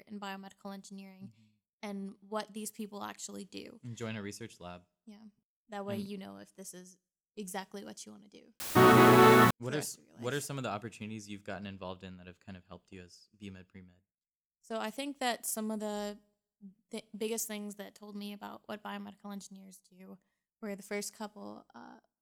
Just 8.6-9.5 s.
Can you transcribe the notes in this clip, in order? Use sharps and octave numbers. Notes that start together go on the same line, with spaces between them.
B2 F#3 A3 D#4 F#4
E4 G#4
F#4 A4